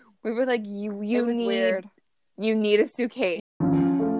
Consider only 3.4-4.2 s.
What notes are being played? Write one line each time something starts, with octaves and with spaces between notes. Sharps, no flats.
F3 C#4
A3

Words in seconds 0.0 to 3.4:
We were like, "You you it was need weird. you need a suitcase.